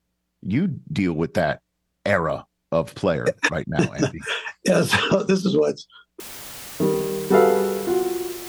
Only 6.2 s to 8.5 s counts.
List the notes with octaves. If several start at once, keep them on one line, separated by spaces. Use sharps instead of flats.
D#3 G3
G3 F#4 G#4 A4 B4 F5
F4 F#4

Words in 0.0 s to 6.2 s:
you deal with that era of player right now andy yeah so this is what's